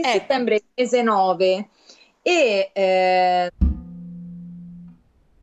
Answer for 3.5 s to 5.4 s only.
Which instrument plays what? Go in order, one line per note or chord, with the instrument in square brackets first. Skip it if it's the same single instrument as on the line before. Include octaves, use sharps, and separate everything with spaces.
[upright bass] F3 B3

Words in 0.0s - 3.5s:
ecco. settembre è il mese 9 e eh,